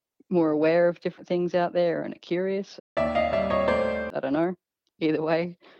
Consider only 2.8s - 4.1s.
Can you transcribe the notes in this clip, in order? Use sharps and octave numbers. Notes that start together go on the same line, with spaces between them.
D#2 D5 E5
D#5 F5
G3 D5 E5
C#5 D#5
A3 C5 D5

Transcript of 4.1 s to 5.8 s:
I don't know. Either way,